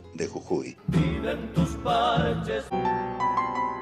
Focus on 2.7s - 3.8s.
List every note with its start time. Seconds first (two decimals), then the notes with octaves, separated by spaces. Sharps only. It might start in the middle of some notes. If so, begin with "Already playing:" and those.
Already playing: C2 B2 F#3 G5
2.85 A5
3.20 B5
3.37 C6
3.55 B5